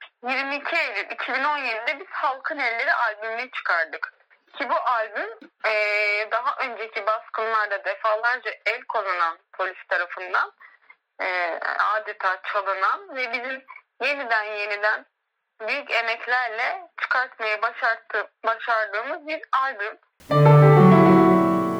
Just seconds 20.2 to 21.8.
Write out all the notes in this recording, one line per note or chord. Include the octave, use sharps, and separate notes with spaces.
D3 D5
A4
G4
F#3 F#4
E4
F#4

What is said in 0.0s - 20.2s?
22 Eylül 2017'de biz Halkın Elleri albümünü çıkardık. Ki bu albüm e, daha önceki baskınlarda defalarca el konulan polis tarafından e, adeta çalınan ve bizim yeniden yeniden büyük emeklerle çıkartmayı başarttı, başardığımız bir albüm.